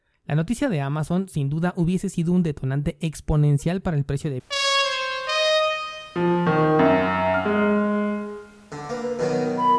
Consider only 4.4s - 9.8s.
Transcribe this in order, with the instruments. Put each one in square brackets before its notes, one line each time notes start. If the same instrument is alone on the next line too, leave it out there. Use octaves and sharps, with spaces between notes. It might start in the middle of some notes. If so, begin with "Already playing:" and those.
[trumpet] C#5
C5
D#5
[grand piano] F3
D#3
F#2
F6
G#3
[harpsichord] D3
[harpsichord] A#3 [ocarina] B4
[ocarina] B4
[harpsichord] B2 D#3 F#3
[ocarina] B5